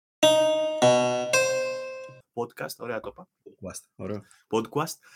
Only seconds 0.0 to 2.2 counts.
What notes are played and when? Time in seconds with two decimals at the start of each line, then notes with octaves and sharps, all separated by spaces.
0.23 D#4
0.82 B2
1.34 C5